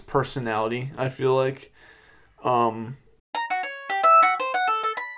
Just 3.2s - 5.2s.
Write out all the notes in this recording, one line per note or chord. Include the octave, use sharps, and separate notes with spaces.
A#5
F#4
C#5
G4
E5
F#4
C5
F#5
A4
A4
B5